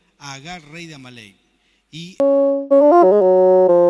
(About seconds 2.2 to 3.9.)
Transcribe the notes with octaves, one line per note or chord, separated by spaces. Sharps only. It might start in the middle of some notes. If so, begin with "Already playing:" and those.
Already playing: C#4
C#4
D4
F4
F#3
G#3
F#3
F3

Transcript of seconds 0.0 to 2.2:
a Agar, rey de Amalek, y